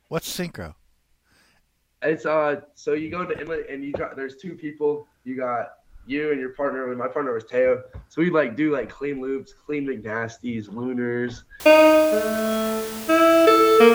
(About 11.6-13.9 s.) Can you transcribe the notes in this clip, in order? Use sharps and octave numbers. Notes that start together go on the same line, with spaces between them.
D#4
A3
E4
A4
A#3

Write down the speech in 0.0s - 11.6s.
what's synchro It's uh, so you go to inlet and you got there's two people. You got you and your partner. And my partner was Teo. So we'd like do like clean loops, clean McNasties, lunars,